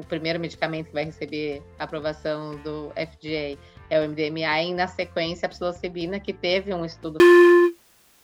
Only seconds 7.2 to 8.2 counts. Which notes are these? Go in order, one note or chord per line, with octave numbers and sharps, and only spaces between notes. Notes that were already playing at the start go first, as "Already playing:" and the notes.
Already playing: F4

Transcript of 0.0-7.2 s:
o, primeiro medicamento que vai receber aprovação do FDA é o MDMA e na sequência a psilocibina, que teve um estudo